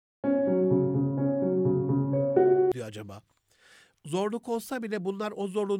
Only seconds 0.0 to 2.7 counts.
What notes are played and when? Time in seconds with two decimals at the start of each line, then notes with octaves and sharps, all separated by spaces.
0.24 C#4
0.47 F#3
0.70 C#3
0.94 C#3
1.17 C#4
1.42 F#3
1.65 C#3
1.89 C#3
2.13 C#5
2.36 F#4